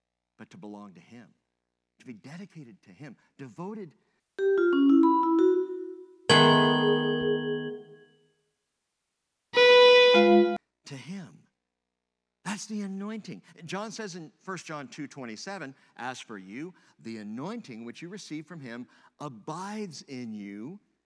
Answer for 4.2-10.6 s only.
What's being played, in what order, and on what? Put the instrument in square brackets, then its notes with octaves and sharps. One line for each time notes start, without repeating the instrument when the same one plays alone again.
[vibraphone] G4
F4
C#4
E4
B5
E4
F#4
[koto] D#3 B3 [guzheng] G#3 A3 [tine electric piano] A#4 [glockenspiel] G#6 F#7 G7
[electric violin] B4
[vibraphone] G#3 F4 F5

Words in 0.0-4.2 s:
but to belong to Him, to be dedicated to Him, devoted